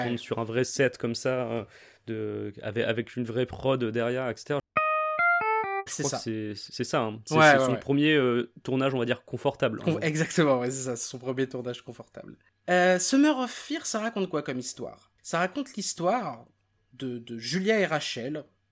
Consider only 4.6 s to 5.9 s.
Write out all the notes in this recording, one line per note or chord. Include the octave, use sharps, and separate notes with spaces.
D#5
F5
A4
G4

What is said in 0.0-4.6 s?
tourne sur un vrai set comme ça, euh, de, avec, avec une vraie prod derrière, etc.